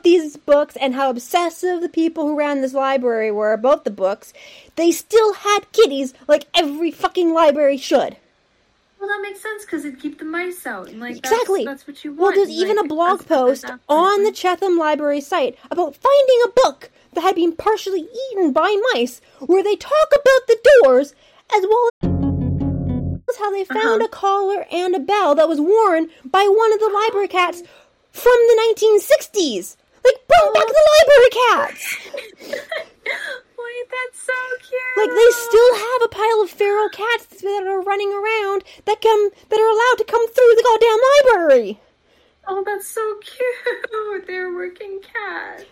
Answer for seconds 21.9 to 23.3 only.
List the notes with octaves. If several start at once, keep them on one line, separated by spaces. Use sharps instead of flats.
F#1 F2 C#3 F3
C#4
B3
F#1 F2 C#3 C#4
B3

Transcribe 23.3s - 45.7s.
as how they found Uh-huh. a collar and a bell that was worn by one of the library cats from the 1960s. Like, bring back the library cats! Wait, that's so cute. Like they still have a pile of feral cats that are running around that come that are allowed to come through the goddamn library. Oh, that's so cute. They're working cats.